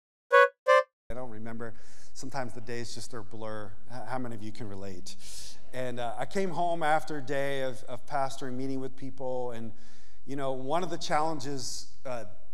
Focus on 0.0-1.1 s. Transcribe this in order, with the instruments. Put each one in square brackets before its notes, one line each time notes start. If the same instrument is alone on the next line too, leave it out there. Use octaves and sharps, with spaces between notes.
[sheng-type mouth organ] B4 C#5
C5 D5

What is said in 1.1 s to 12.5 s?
I don't remember. Sometimes the days just are blur. How many of you can relate? And uh, I came home after a day of, of pastoring, meeting with people, and you know, one of the challenges, uh,